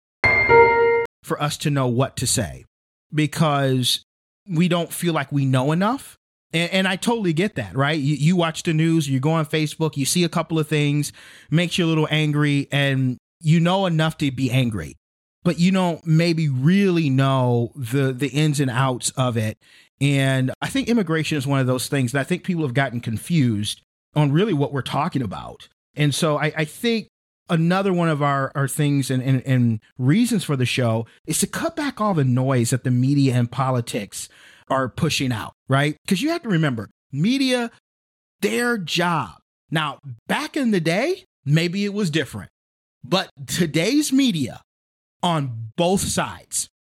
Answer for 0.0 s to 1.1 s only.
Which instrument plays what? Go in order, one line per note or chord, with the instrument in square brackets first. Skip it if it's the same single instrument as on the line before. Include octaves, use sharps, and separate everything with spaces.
[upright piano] C7
A#4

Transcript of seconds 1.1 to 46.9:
for us to know what to say because we don't feel like we know enough. And, and, I totally get that, right? You, you watch the news, you go on Facebook, you see a couple of things, makes you a little angry, and you know enough to be angry, but you don't maybe really know the the ins and outs of it. And I think immigration is one of those things that I think people have gotten confused on really what we're talking about. And so I, I think another one of our, our things and, and, and reasons for the show is to cut back all the noise that the media and politics are pushing out, right? Because you have to remember, media, their job. Now, back in the day, maybe it was different, but today's media on both sides,